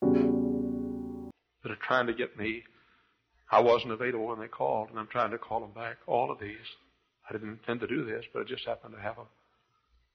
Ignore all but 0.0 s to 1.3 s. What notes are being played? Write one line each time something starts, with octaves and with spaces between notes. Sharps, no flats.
E2 C#3 G3 C#4 F#4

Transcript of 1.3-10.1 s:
that are trying to get me. I wasn't available when they called, and I'm trying to call them back. All of these. I didn't intend to do this, but I just happened to have them.